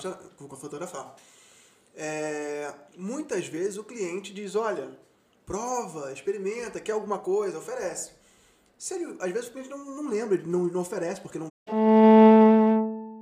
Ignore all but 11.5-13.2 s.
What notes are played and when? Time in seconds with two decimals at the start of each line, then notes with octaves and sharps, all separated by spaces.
11.73 A3